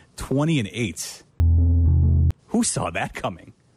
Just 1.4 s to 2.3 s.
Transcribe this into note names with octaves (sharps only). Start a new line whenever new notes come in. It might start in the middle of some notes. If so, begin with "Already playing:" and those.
Already playing: E2 B2
C4
E2 C3
A3